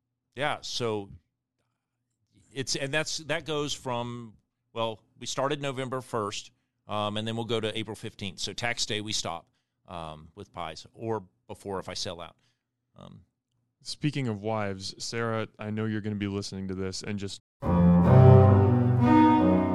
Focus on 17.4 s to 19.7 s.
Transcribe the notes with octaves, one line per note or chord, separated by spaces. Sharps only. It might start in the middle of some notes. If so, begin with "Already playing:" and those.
F2
G2 C3
B2
B3 D#4
F#2